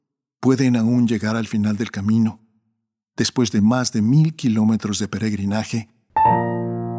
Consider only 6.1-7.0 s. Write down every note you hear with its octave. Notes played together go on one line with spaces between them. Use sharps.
A5
A#2 F3 A#5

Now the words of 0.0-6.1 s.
pueden aún llegar al final del camino, después de más de mil kilómetros de peregrinaje,